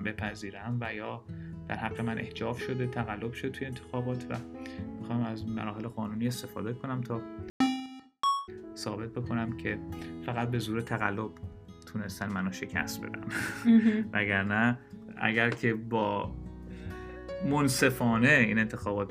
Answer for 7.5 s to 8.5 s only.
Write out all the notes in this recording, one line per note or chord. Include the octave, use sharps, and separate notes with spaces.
C4
C#6